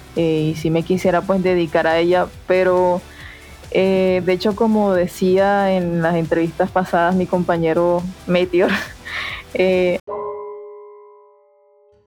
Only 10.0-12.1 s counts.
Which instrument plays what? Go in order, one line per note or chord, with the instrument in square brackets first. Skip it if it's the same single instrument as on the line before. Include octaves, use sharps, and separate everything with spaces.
[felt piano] G#4 D5 B5 C6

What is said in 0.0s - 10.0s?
eh, y sí me quisiera pues dedicar a ella, pero eh, de hecho como decía en las entrevistas pasadas mi compañero Meteor, eh,